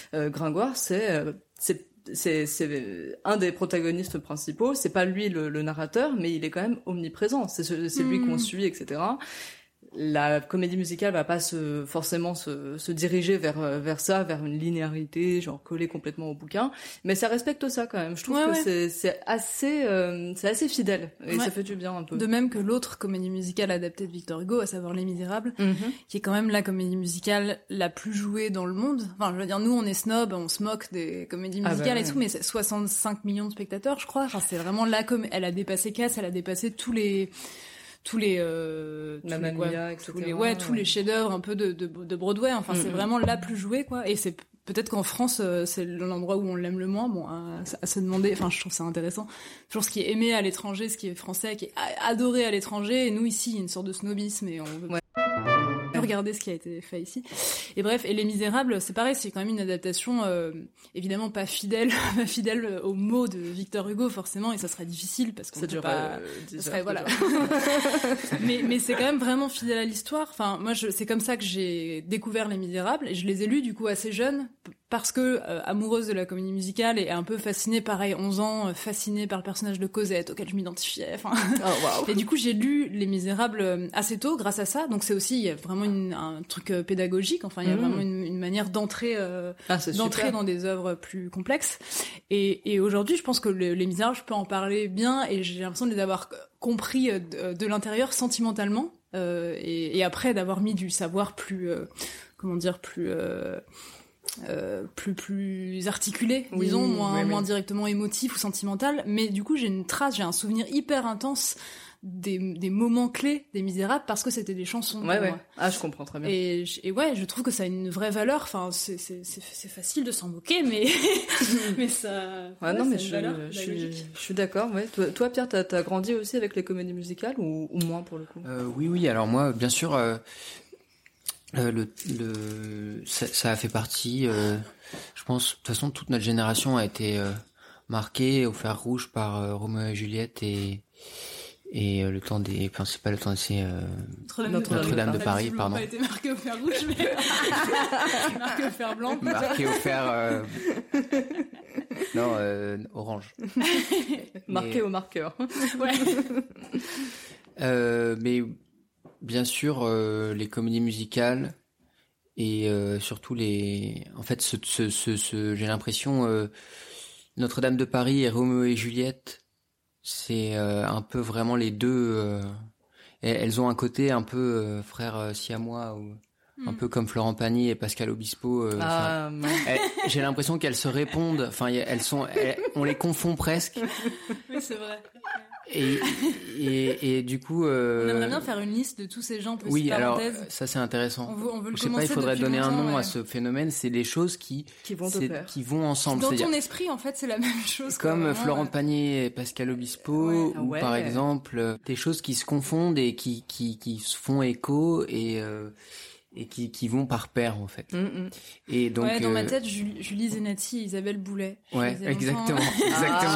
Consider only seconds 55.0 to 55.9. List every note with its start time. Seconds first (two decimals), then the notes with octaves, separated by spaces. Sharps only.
55.17 B3 E5
55.37 A2
55.46 B2 D5
55.56 D3
55.66 C#3